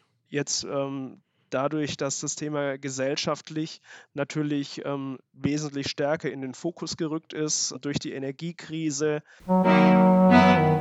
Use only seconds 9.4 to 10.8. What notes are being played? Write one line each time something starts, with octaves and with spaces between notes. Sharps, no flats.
F#3
D#3 F#3 A#3 E4
F#2 E3 B3 E4
D#3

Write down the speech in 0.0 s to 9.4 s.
jetzt ähm, dadurch, dass das Thema gesellschaftlich natürlich ähm, wesentlich stärker in den Fokus gerückt ist, durch die Energiekrise,